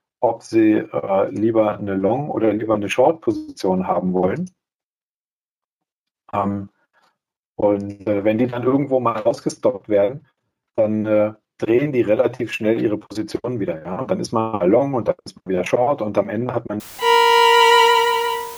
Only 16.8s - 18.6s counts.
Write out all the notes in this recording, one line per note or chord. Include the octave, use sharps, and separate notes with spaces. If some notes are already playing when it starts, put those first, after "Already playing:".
A#4 B5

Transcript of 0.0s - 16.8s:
ob sie äh, lieber eine Long- oder lieber eine Short-Position haben wollen. Ähm, und äh, wenn die dann irgendwo mal ausgestoppt werden, dann äh, drehen die relativ schnell ihre Position wieder. Ja? Dann ist man Long und dann ist man wieder Short und am Ende hat man